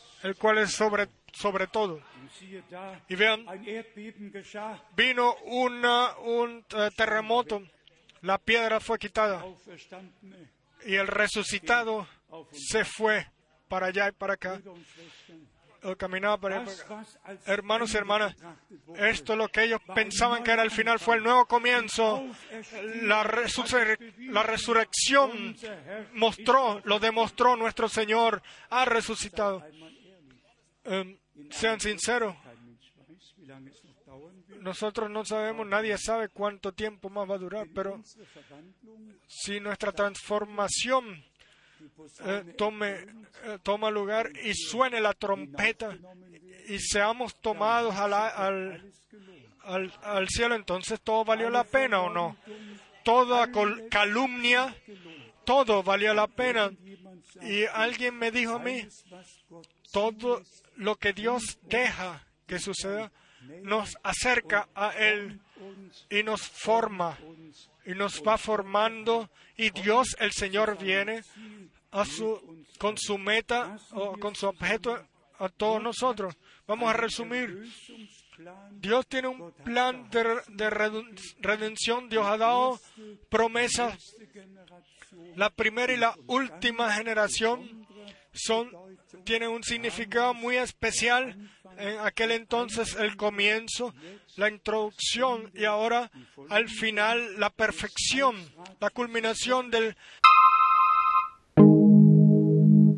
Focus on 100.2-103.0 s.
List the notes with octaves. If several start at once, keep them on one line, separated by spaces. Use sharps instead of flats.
C6 D#6 E6
D#3 G#3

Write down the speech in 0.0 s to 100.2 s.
el cual es sobre, sobre todo. Y vean, vino una, un eh, terremoto, la piedra fue quitada y el resucitado se fue para allá y para acá, Caminaba was als Hermanos y hermanas, betrachtet wurde, esto lo que ellos pensaban que era el final fue el nuevo comienzo. La, resurre- la resurrección mostró, lo demostró nuestro Señor, ha resucitado. Eh, sean sinceros, nosotros no sabemos, nadie sabe cuánto tiempo más va a durar, pero si nuestra transformación eh, tome, eh, toma lugar y suene la trompeta y seamos tomados al, al, al cielo, entonces todo valió la pena o no. Toda calumnia, todo valió la pena. Y alguien me dijo a mí, todo lo que Dios deja que suceda nos acerca a Él y nos forma y nos va formando y Dios el Señor viene a su, con su meta o con su objeto a todos nosotros. Vamos a resumir. Dios tiene un plan de, de redención. Dios ha dado promesas. La primera y la última generación son, tienen un significado muy especial. En aquel entonces el comienzo, la introducción y ahora al final la perfección, la culminación del